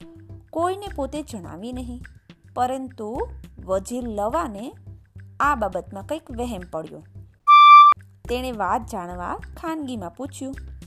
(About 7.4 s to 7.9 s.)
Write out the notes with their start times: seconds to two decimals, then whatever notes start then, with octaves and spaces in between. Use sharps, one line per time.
7.48 D6